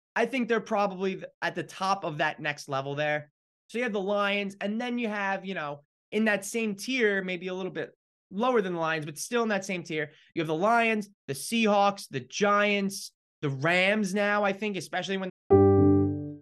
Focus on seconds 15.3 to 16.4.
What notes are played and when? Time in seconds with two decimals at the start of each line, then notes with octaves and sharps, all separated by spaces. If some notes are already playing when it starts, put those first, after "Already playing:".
15.50 G2 G4
15.78 D3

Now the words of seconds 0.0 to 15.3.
I think they're probably at the top of that next level there. So you have the Lions, and then you have, you know, in that same tier, maybe a little bit lower than the Lions, but still in that same tier. You have the Lions, the Seahawks, the Giants, the Rams now, I think, especially when